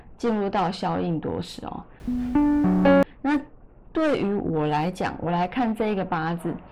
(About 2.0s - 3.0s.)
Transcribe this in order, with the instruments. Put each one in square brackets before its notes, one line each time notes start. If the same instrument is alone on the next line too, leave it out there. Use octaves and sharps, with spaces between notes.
[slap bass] B3
D4
F#3
[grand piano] C#4